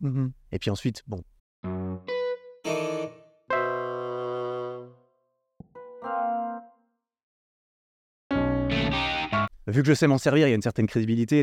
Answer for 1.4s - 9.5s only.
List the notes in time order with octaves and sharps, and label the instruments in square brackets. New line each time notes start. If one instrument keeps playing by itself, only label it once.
[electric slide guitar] F#2
B4
[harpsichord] D#3 E3 D4 D#4 A4
[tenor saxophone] B2 [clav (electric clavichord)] C5 E5
[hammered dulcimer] B4
A#3 C4 F5
[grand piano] B1 C#4
[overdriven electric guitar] D#2 A3
D#4 G4
[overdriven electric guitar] G#2 [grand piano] E5 C#6 F6